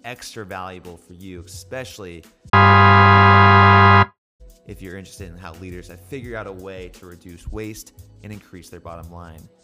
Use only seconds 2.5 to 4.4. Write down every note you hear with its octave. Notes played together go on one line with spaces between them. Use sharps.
G2 F5 G#5 B5 C6 D#6